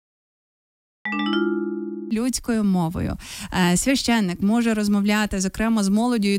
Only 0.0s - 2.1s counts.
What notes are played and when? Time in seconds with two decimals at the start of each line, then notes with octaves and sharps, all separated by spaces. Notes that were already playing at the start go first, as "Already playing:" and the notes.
1.05 G#3
1.12 D4
1.19 G#3
1.26 E4
1.33 F4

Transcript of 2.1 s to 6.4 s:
людською мовою. Е, священник може розмовляти зокрема з молоддю і